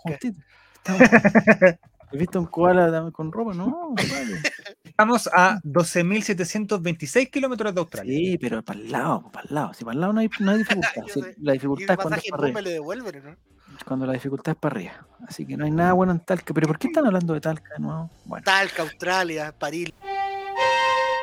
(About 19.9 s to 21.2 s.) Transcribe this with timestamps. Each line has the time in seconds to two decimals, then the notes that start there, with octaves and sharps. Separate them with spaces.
20.05 G4
20.58 C5 A#5